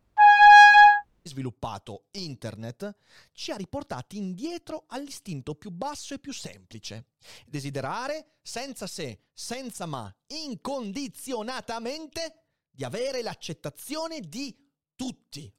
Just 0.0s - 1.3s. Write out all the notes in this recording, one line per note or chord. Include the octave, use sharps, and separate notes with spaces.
G#5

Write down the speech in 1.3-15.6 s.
sviluppato, internet, ci ha riportati indietro all'istinto più basso e più semplice. Desiderare, senza se, senza ma, incondizionatamente, di avere l'accettazione di tutti.